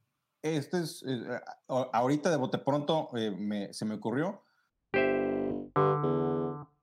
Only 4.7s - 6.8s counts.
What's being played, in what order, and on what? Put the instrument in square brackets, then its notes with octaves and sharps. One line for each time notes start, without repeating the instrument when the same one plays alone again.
[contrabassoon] G1 [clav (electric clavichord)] G4 C5 E5
[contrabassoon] G2 [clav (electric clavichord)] D3
[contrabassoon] E2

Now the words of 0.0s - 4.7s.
este es, eh, a- ahorita de bote pronto eh, me- se me ocurrió